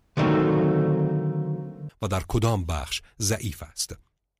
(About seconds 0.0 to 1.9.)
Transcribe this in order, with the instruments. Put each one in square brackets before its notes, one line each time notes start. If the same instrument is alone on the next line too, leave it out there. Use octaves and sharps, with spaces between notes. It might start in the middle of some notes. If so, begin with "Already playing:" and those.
[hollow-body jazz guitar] D3 D#3 F#3 A3 A#3 C4